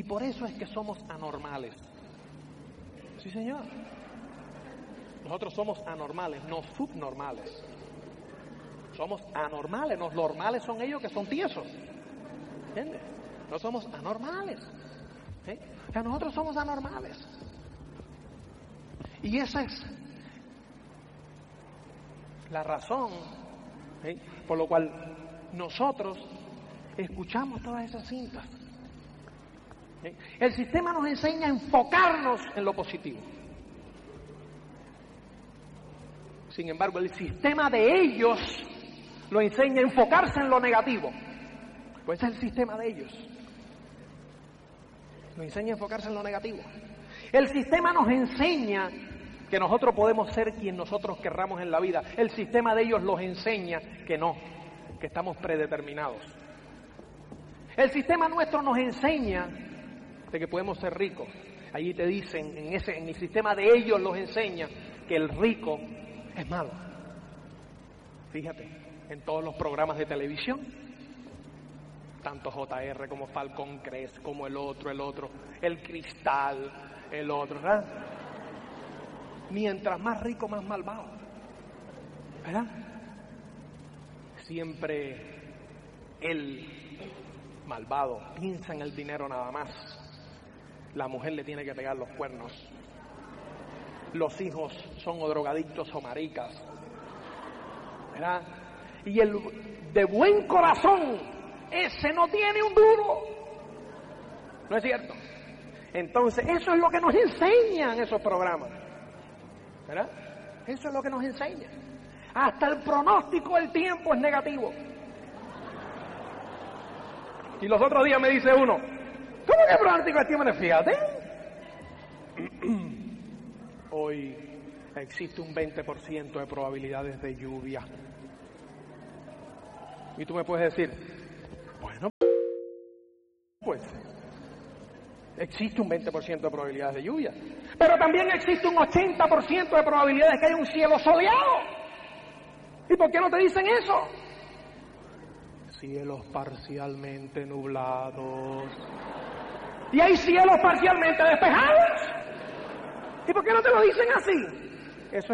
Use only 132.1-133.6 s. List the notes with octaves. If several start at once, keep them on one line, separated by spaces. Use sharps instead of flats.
F4 A#4 C5